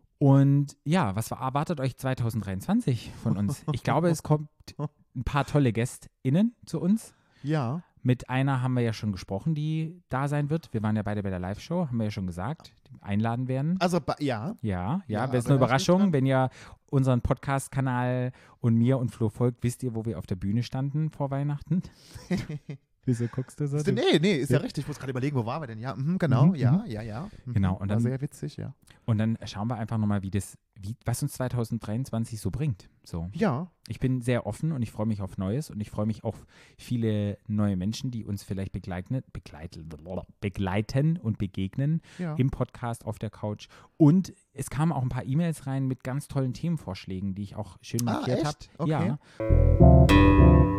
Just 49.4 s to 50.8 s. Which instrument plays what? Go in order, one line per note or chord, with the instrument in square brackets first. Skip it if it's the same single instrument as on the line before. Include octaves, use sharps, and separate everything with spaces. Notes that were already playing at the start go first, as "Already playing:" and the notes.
Already playing: [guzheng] A2
[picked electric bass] E1
D2 C3 F3
[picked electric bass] E1 [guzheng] G2
[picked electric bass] D2 C3 F3